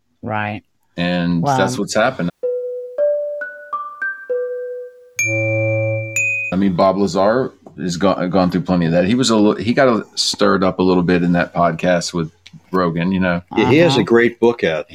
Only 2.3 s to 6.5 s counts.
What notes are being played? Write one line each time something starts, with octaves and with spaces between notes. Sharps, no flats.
B4
D5
F#6
D6
G6
B4
A2 D7
D#7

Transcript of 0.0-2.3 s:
right? and Wow. that's what's happened.